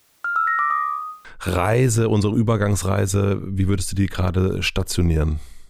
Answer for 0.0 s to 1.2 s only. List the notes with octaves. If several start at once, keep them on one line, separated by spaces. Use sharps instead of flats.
F6
E6
A#6
D6
D#6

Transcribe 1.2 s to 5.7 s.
Reise, unsere Übergangsreise, wie würdest du die gerade stationieren?